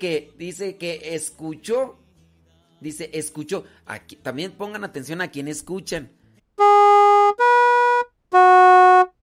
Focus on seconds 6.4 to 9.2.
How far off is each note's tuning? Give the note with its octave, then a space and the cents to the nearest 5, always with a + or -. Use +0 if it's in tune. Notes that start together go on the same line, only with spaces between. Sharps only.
G#4 -25
B4 -30
F#4 -15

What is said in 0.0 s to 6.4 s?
que, dice que escuchó, dice escuchó. Aquí, también pongan atención a quien escuchan,